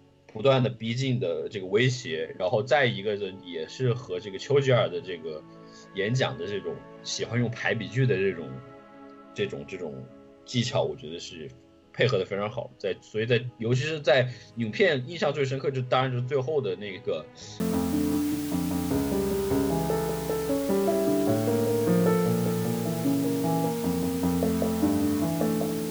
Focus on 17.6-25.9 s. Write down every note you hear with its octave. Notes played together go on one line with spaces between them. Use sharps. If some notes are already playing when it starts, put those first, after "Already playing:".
Already playing: F2 F3 A3
F2
D3
D3
D3
F2
F2
C#2
G3
G3
C#2
E3
A4
A4
A4
C#4
G3
E4
D3
A2
A#3
A#3
F3
A4
A#2
A4
A#2
E3
C#3
A#3
E3
A#3
F2
F2
F2
A3
A3
G2
D3
E3
A3
A3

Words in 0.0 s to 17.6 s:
不断的逼近的这个威胁，然后再一个的也是和这个丘吉尔的这个演讲的这种喜欢用排比句的这种这种这种技巧，我觉得是配合的非常好。在所以在尤其是在影片印象最深刻，就当然就是最后的那个